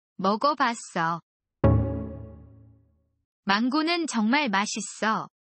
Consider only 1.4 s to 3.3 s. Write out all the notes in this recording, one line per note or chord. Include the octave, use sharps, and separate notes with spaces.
D#2 A2 C#4